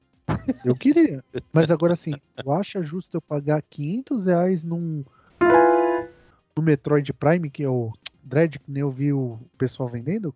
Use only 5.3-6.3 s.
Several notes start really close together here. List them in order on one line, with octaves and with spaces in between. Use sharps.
F4 E4 B4 G#5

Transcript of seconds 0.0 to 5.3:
Eu queria. Mas agora assim, tu acha justo eu pagar 500 reais num,